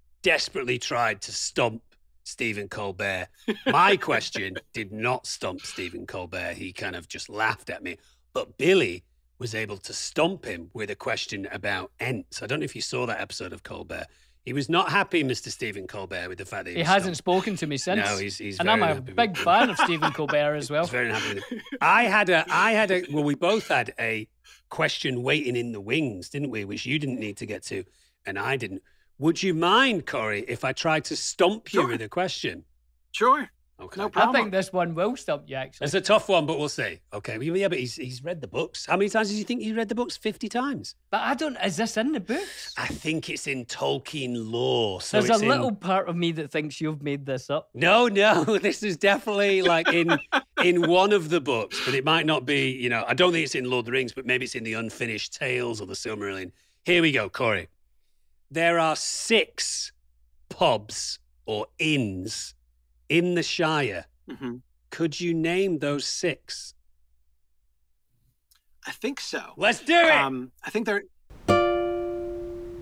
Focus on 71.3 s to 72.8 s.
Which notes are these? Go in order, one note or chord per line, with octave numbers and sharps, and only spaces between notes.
F4 D5